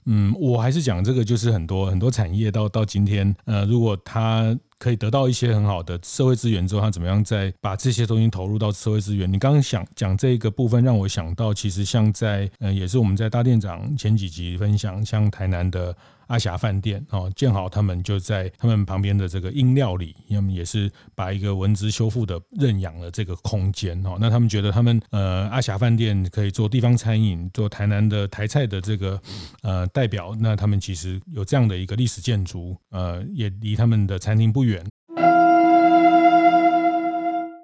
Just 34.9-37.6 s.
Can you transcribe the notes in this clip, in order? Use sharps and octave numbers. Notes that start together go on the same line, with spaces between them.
E4 F5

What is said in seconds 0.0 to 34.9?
嗯，我还是讲这个，就是很多很多产业到到今天，呃，如果它可以得到一些很好的社会资源之后，他怎么样再把这些东西投入到社会资源？你刚刚想讲这个部分，让我想到，其实像在呃，也是我们在大店长前几集分享，像台南的。阿霞饭店哦，建好他们就在他们旁边的这个英料理，他们也是把一个文资修复的认养了这个空间哦。那他们觉得他们呃阿霞饭店可以做地方餐饮，做台南的台菜的这个呃代表。那他们其实有这样的一个历史建筑，呃，也离他们的餐厅不远。